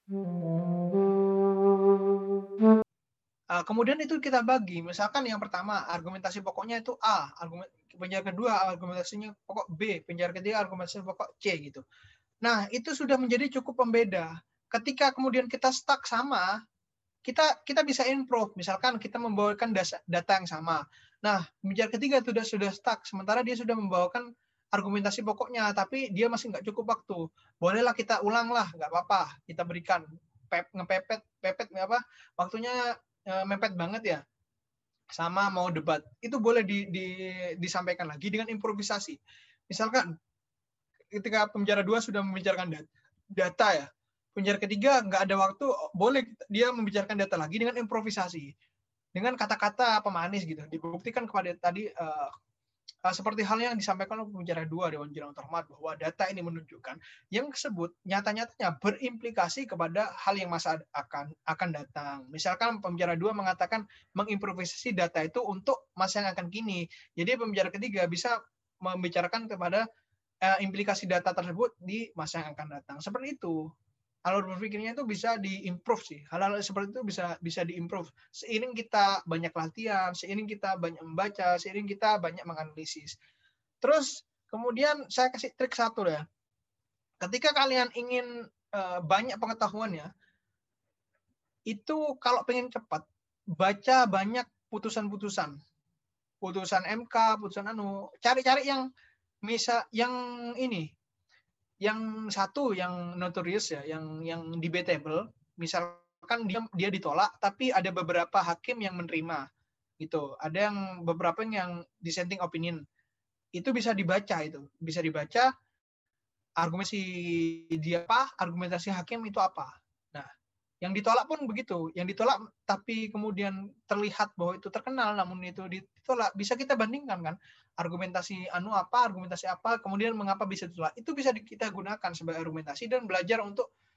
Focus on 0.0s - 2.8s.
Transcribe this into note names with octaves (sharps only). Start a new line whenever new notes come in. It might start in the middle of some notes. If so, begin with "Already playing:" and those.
G3
F3
E3
F3
G3
A3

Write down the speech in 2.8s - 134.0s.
Uh, kemudian itu kita bagi. Misalkan yang pertama argumentasi pokoknya itu A, argumen penjara kedua argumentasinya pokok B, penjara ketiga argumentasinya pokok C gitu. Nah, itu sudah menjadi cukup pembeda. Ketika kemudian kita stuck sama, kita kita bisa improve. Misalkan kita membawakan data yang sama. Nah, penjara ketiga sudah sudah stuck, sementara dia sudah membawakan argumentasi pokoknya, tapi dia masih nggak cukup waktu. Bolehlah kita ulang lah, nggak apa-apa. Kita berikan pep, ngepepet, pepet apa? Waktunya e, mepet banget ya sama mau debat itu boleh di, di, disampaikan lagi dengan improvisasi misalkan ketika penjara dua sudah membicarakan data ya penjara ketiga nggak ada waktu boleh dia membicarakan data lagi dengan improvisasi dengan kata-kata pemanis gitu dibuktikan kepada tadi uh, uh, seperti halnya yang disampaikan oleh penjara dua Dewan Jenderal Terhormat bahwa data ini menunjukkan yang tersebut nyata-nyatanya berimplikasi kepada hal yang masa akan akan datang. Misalkan penjara dua mengatakan mengimprovisasi data itu untuk masa yang akan kini. Jadi penjara ketiga bisa membicarakan kepada uh, implikasi data tersebut di masa yang akan datang. Seperti itu alur berpikirnya itu bisa diimprove sih. Hal-hal seperti itu bisa bisa diimprove. Seiring kita banyak latihan, seiring kita banyak membaca, seiring kita banyak menganalisis. Terus kemudian saya kasih trik satu ya. Ketika kalian ingin uh, banyak pengetahuannya, itu kalau pengen cepat, baca banyak putusan-putusan. Putusan MK, putusan anu, cari-cari yang misal yang ini yang satu yang notorious ya, yang yang debatable, misalkan dia dia ditolak, tapi ada beberapa hakim yang menerima. gitu. Ada yang beberapa yang dissenting opinion. Itu bisa dibaca itu, bisa dibaca argumentasi dia apa, argumentasi hakim itu apa. Yang ditolak pun begitu. Yang ditolak tapi kemudian terlihat bahwa itu terkenal namun itu ditolak. Bisa kita bandingkan kan argumentasi anu apa, argumentasi apa, kemudian mengapa bisa ditolak. Itu bisa kita gunakan sebagai argumentasi dan belajar untuk